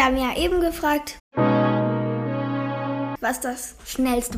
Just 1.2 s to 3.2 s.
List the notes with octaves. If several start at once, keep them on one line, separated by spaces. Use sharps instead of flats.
B2 G#3 C#4 D#4
A#3
C#4